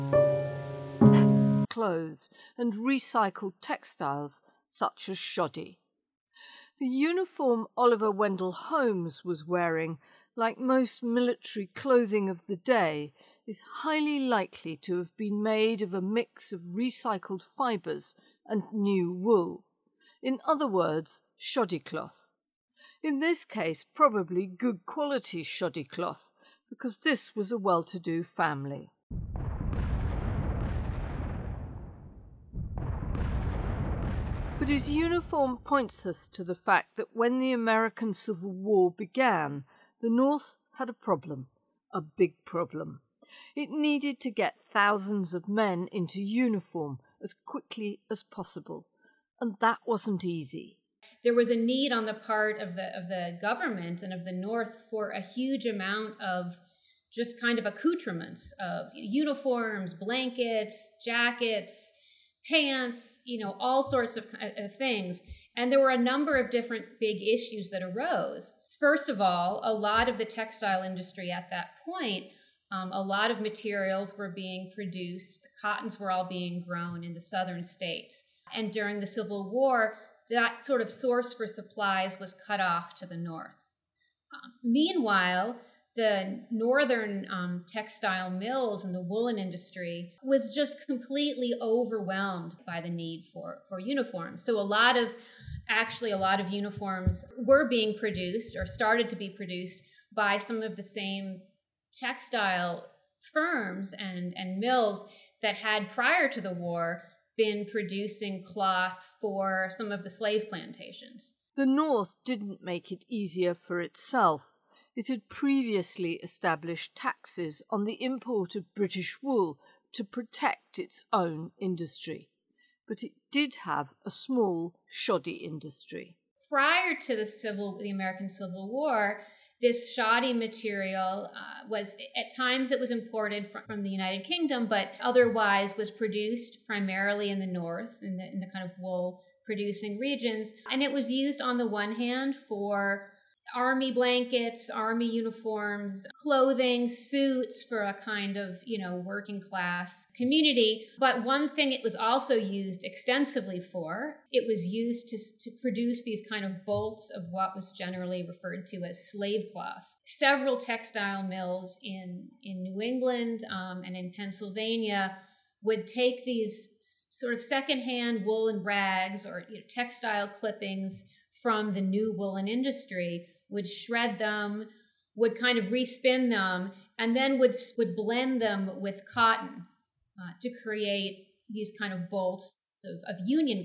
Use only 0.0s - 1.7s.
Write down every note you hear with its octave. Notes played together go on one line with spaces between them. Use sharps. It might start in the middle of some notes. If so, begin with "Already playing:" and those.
Already playing: C#3
D5
C#3 G#3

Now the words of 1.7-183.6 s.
clothes and recycled textiles such as shoddy. The uniform Oliver Wendell Holmes was wearing, like most military clothing of the day, is highly likely to have been made of a mix of recycled fibres and new wool. In other words, shoddy cloth. In this case, probably good quality shoddy cloth, because this was a well to do family. But his uniform points us to the fact that when the American Civil War began, the North had a problem, a big problem. It needed to get thousands of men into uniform as quickly as possible, and that wasn't easy. There was a need on the part of the of the government and of the North for a huge amount of just kind of accoutrements of uniforms, blankets, jackets, pants, you know, all sorts of, of things. And there were a number of different big issues that arose. First of all, a lot of the textile industry at that point, um, a lot of materials were being produced. The cottons were all being grown in the southern states. And during the Civil War, that sort of source for supplies was cut off to the north. Um, meanwhile, the northern um, textile mills and the woolen industry was just completely overwhelmed by the need for, for uniforms. So a lot of actually a lot of uniforms were being produced or started to be produced by some of the same textile firms and, and mills that had prior to the war been producing cloth for some of the slave plantations. The North didn't make it easier for itself it had previously established taxes on the import of British wool to protect its own industry. But it did have a small shoddy industry. Prior to the civil, the American Civil War, this shoddy material uh, was at times it was imported from, from, the United Kingdom, but otherwise was produced primarily in the north, in the, in the kind of wool producing regions. And it was used on the one hand for army blankets, army uniforms, clothing, suits for a kind of, you know, working class community. But one thing it was also used extensively for, it was used to, to produce these kind of bolts of what was generally referred to as slave cloth. Several textile mills in, in New England um, and in Pennsylvania would take these sort of secondhand woolen rags or you know, textile clippings from the new woolen industry would shred them, would kind of respin them, and then would would blend them with cotton uh, to create these kind of bolts of, of union